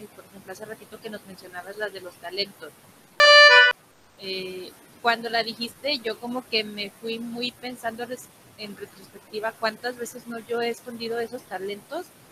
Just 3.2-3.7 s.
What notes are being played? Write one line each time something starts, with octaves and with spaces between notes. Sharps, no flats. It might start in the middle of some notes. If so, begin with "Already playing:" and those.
Already playing: D5
B4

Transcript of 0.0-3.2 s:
Y por ejemplo, hace ratito que nos mencionabas las de los talentos.